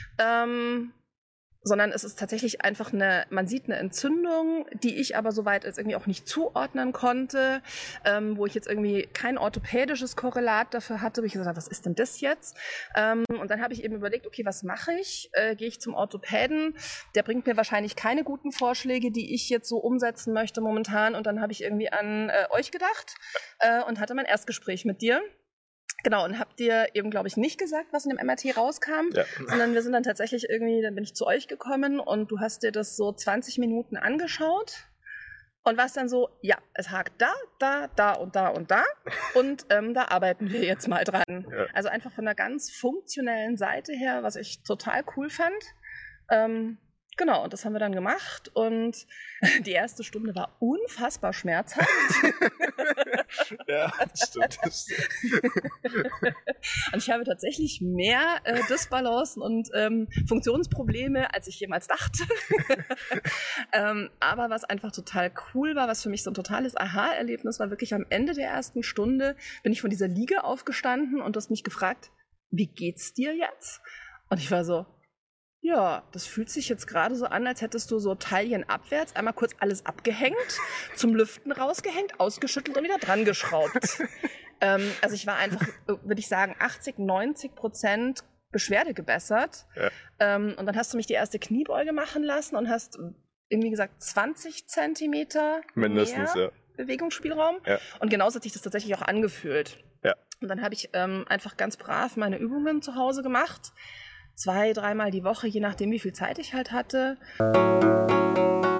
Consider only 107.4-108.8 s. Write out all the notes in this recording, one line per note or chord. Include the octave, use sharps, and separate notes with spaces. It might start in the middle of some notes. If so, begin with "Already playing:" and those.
Already playing: A2
F#3 C#4
A2
F#3 C#4
F#3
C#4 F#4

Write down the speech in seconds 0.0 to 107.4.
Ähm, sondern es ist tatsächlich einfach eine, man sieht eine Entzündung, die ich aber soweit jetzt irgendwie auch nicht zuordnen konnte, ähm, wo ich jetzt irgendwie kein orthopädisches Korrelat dafür hatte, wo ich gesagt habe, was ist denn das jetzt? Ähm, und dann habe ich eben überlegt, okay, was mache ich? Äh, Gehe ich zum Orthopäden? Der bringt mir wahrscheinlich keine guten Vorschläge, die ich jetzt so umsetzen möchte momentan. Und dann habe ich irgendwie an äh, euch gedacht äh, und hatte mein Erstgespräch mit dir. Genau, und habt ihr eben, glaube ich, nicht gesagt, was in dem MRT rauskam, ja. sondern wir sind dann tatsächlich irgendwie, dann bin ich zu euch gekommen und du hast dir das so 20 Minuten angeschaut und warst dann so, ja, es hakt da, da, da und da und da und ähm, da arbeiten wir jetzt mal dran. Ja. Also einfach von einer ganz funktionellen Seite her, was ich total cool fand. Ähm, Genau, und das haben wir dann gemacht und die erste Stunde war unfassbar schmerzhaft. ja, das stimmt. Das stimmt. und ich habe tatsächlich mehr äh, Disbalancen und ähm, Funktionsprobleme, als ich jemals dachte. ähm, aber was einfach total cool war, was für mich so ein totales Aha-Erlebnis war, wirklich am Ende der ersten Stunde bin ich von dieser Liege aufgestanden und du hast mich gefragt, wie geht's dir jetzt? Und ich war so, Ja, das fühlt sich jetzt gerade so an, als hättest du so Taillen abwärts einmal kurz alles abgehängt, zum Lüften rausgehängt, ausgeschüttelt und wieder dran geschraubt. ähm, also ich war einfach, würde ich sagen, 80, 90 Prozent Beschwerde gebessert. Ja. Ähm, und dann hast du mich die erste Kniebeuge machen lassen und hast irgendwie gesagt 20 Zentimeter mindestens mehr ja. Bewegungsspielraum. Ja. Und genauso hat sich das tatsächlich auch angefühlt. Ja. Und dann habe ich ähm, einfach ganz brav meine Übungen zu Hause gemacht zwei, dreimal die Woche, je nachdem, wie viel Zeit ich halt hatte.